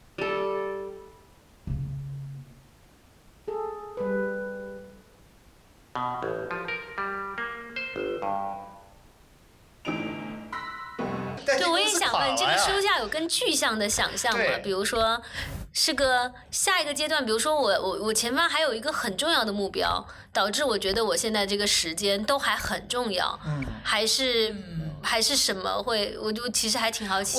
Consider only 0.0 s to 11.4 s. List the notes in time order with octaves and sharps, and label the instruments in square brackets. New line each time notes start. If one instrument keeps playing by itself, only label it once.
[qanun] G3 A4
[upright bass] C#3 A#3
[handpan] G#4 A4
G3 B4
[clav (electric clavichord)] B2
A1
F3
A#4
G3
A#3
C5
G1
G2
[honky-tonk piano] G1 A2 E3 D#4 D7 F7
B5 C6 E6 F#6 A#6 B6
F1 C2 F2 G3 B3 C#6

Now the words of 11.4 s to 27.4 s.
对，我也想问，这个休假有更具象的想象吗？比如说。是个下一个阶段，比如说我我我前方还有一个很重要的目标，导致我觉得我现在这个时间都还很重要，嗯，还是还是什么会，我就其实还挺好奇。